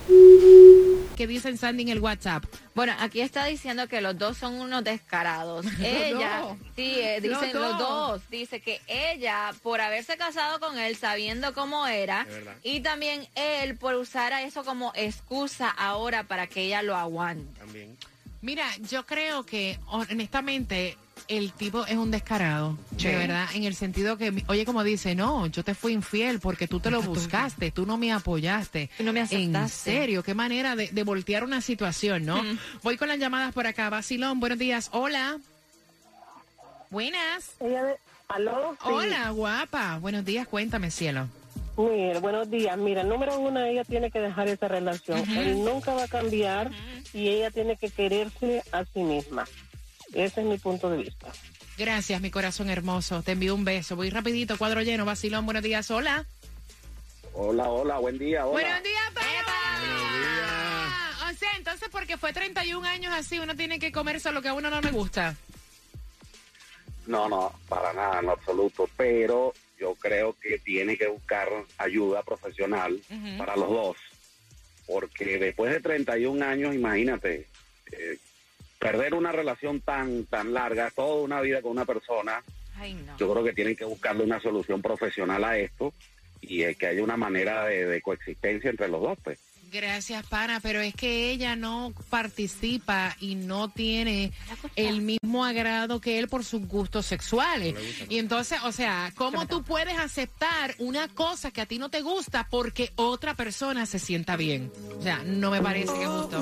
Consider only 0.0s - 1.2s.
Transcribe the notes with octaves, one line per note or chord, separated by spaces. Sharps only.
F#4
F#4